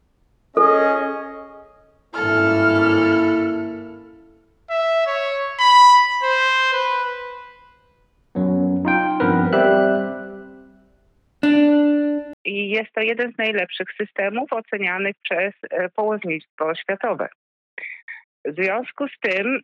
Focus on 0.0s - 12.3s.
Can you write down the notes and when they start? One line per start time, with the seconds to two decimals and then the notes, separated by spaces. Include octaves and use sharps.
0.57 C#4 G#4 A4 D#5
2.14 G#1 G2 A#3 C#4 E4 A4 F6
4.70 E5
5.07 C#5
5.60 B5
6.23 C5
6.73 B4
8.35 F#2 F#3 B3
8.85 D#4 F4 G5
9.20 G2 F3 B3 C4 A#4 B4
9.53 G3 C4 G4 E5 F#6
11.43 D4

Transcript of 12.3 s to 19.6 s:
i jest to jeden z najlepszych systemów ocenianych przez e, połownictwo światowe. W związku z tym